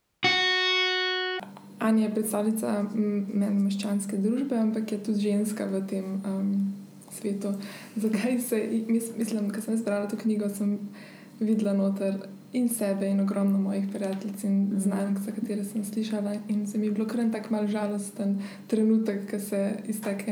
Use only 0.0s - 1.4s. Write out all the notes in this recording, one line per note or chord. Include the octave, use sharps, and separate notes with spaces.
F#4